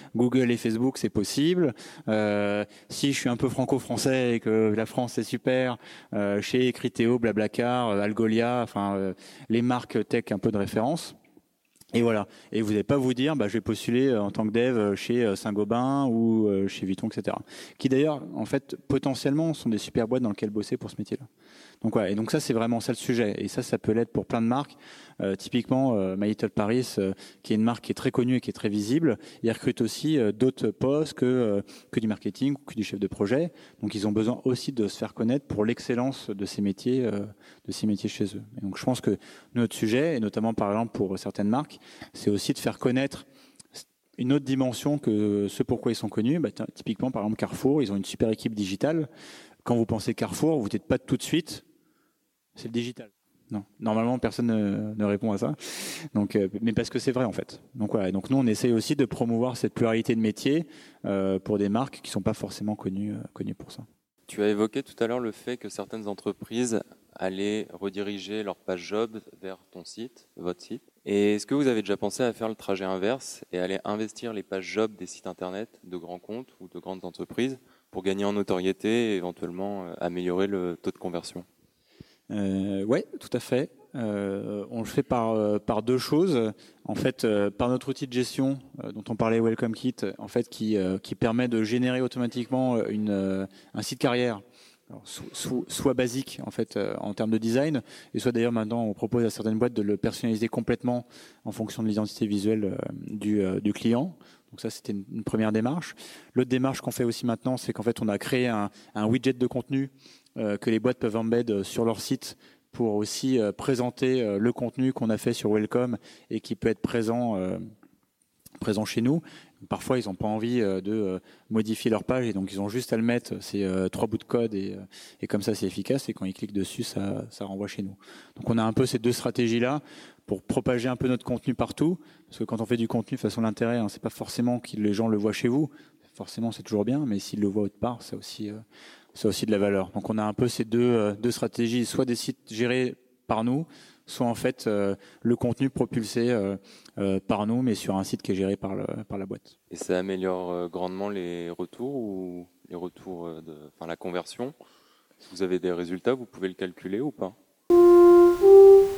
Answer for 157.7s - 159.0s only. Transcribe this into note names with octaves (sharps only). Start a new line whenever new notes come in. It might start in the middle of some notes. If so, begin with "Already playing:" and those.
Already playing: F4
G4